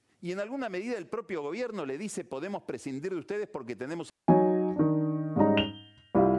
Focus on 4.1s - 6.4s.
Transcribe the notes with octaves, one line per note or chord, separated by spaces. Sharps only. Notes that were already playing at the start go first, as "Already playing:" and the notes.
F#3 D#4 G#5
D#3 D4
G#2 G3 C#4 D#4 A#5
F7 G7
C2 E4 F4 G4